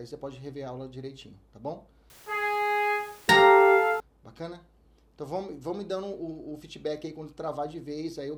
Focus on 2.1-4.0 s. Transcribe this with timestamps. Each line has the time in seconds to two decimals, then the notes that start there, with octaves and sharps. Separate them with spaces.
2.29 G#4
3.29 G4 A4 F5 A#5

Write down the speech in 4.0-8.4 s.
Bacana? Então vamos, vamos me dando o, o feedback aí quando travar de vez, aí eu